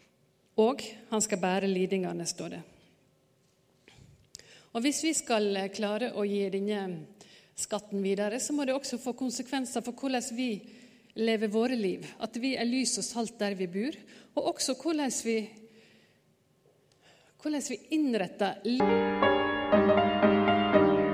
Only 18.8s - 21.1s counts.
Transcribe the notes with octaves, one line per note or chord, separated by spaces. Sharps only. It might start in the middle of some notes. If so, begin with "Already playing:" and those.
Already playing: G2 G3 G#4
A#4
G2 G3 C#5
G#2 G3 D#5
D#5
F5
G#2 G3 D#5
F5
G2 D#3 G3 D#5